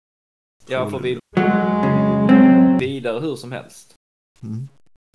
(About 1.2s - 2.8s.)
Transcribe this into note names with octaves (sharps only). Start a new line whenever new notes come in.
F#3 G#3
C#3
F#3 C4